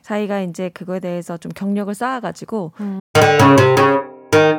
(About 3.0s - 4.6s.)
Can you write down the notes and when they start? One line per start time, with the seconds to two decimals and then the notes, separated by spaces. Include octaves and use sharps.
3.15 D#3
3.22 D3
3.39 C#3
3.58 C3
3.77 C#3
4.33 D#3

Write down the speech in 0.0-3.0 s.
자기가 이제 그거에 대해서 좀 경력을 쌓아가지고 음.